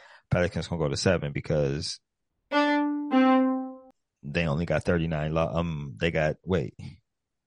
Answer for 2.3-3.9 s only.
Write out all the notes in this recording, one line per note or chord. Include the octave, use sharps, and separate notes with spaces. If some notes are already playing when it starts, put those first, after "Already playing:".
D4
C4